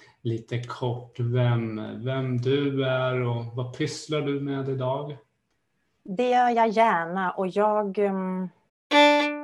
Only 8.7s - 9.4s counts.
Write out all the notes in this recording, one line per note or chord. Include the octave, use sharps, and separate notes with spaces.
D4